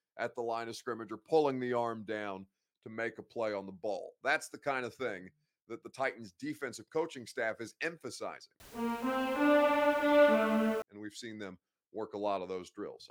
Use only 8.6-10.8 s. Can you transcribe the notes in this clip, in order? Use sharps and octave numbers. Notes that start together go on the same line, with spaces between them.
A#3
C4
D4
D4
A3